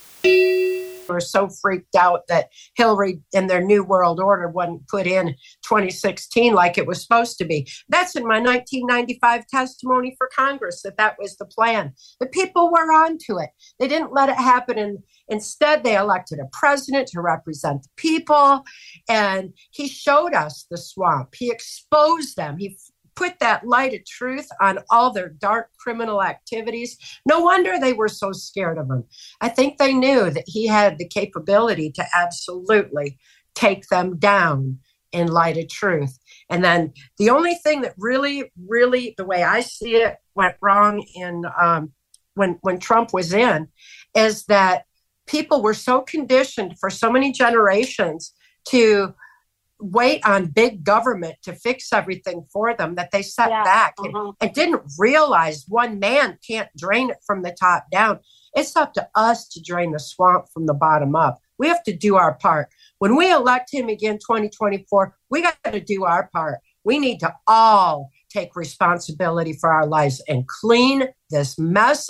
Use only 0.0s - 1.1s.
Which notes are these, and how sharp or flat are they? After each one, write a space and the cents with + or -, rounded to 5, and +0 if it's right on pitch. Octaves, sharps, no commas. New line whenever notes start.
F#4 +0 E5 -45